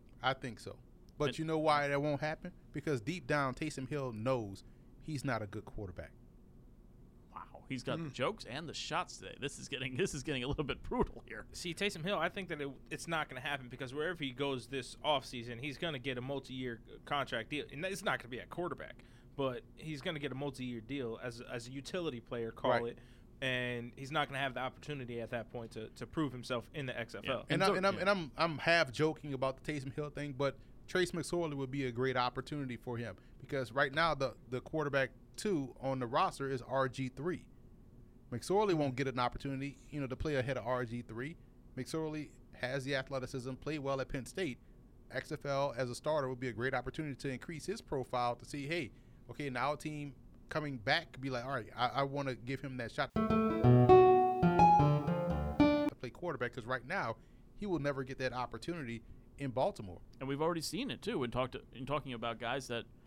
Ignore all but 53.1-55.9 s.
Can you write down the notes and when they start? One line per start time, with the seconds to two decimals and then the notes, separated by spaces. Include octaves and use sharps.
53.16 A3
53.30 A3
53.50 E4
53.64 B2
53.89 F#4
54.43 F3
54.59 G#5
54.79 D3
55.07 F3
55.30 D2
55.60 D4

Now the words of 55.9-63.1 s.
to play quarterback because right now he will never get that opportunity in Baltimore. And we've already seen it too in talked in talking about guys that